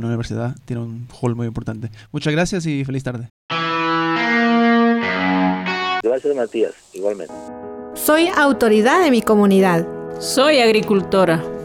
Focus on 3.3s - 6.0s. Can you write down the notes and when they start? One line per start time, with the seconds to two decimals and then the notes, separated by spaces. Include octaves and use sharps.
3.51 E3
4.16 A#3
5.03 F#2
5.68 F#4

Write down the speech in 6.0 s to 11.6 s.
Gracias, Matías. Igualmente. Soy autoridad de mi comunidad. Soy agricultora.